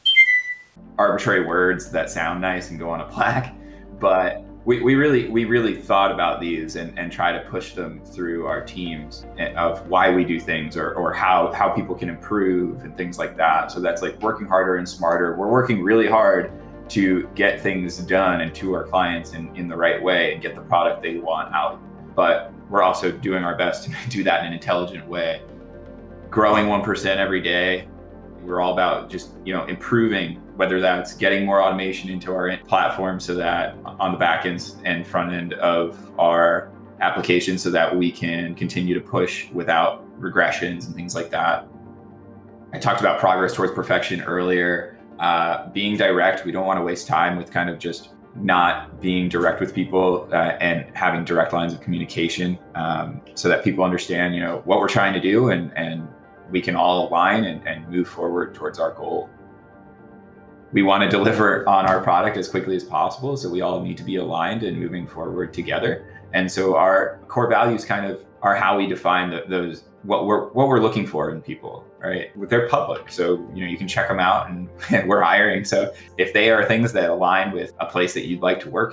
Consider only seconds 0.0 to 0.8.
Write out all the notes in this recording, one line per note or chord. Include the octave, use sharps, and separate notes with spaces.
G7
C7
B6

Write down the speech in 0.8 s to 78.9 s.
arbitrary words that sound nice and go on a plaque, but we, we really we really thought about these and, and try to push them through our teams of why we do things or, or how how people can improve and things like that. So that's like working harder and smarter. We're working really hard to get things done and to our clients in, in the right way and get the product they want out. But we're also doing our best to do that in an intelligent way. Growing 1% every day we're all about just you know improving whether that's getting more automation into our platform so that on the back end and front end of our application so that we can continue to push without regressions and things like that. I talked about progress towards perfection earlier. Uh, being direct, we don't want to waste time with kind of just not being direct with people uh, and having direct lines of communication um, so that people understand, you know, what we're trying to do and, and we can all align and, and move forward towards our goal we want to deliver on our product as quickly as possible. So we all need to be aligned and moving forward together. And so our core values kind of are how we define the, those what we're what we're looking for in people, right? They're public, so you know you can check them out, and we're hiring. So if they are things that align with a place that you'd like to work